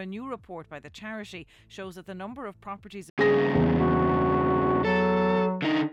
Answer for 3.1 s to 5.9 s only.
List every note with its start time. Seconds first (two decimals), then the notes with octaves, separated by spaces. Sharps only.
3.19 G2 C#3 G#4 A#6
3.55 E2
3.76 F#4
4.84 F#3 A4
5.62 D3 D#4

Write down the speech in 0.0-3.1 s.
a new report by the charity shows that the number of properties